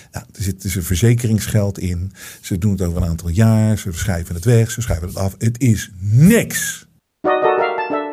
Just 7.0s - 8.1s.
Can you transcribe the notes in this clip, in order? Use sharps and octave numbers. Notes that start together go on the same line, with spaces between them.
D#4 F#4 D5 D#5
F#4 A4 A#4 D5 D#5
G4 A#4 E5 F5
A5
D4 A4 E5